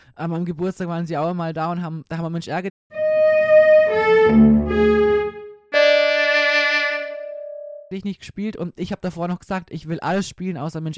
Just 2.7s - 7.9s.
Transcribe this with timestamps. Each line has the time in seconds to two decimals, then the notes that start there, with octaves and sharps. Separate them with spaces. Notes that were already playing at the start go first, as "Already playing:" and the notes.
2.94 D#5
3.92 A4
4.33 D2
4.68 G#4
5.74 D4 D5 D#5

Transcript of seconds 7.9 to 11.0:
dich nicht gespielt und ich habe davor noch gesagt, ich will alles spielen, außer Mensch